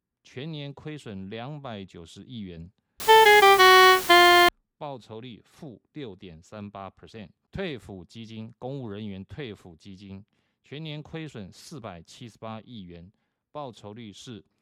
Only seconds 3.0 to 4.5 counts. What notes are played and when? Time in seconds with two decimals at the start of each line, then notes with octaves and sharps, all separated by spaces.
3.08 A4
3.26 G#4
3.42 G4
3.59 F#4
4.10 F4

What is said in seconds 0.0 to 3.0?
全年亏损两百九十亿元，